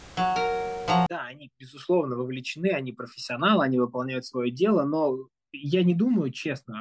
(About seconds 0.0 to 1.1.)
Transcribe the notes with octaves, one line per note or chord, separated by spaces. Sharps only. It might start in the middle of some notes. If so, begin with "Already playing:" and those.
F#3
A#4
F3 F#3 A#5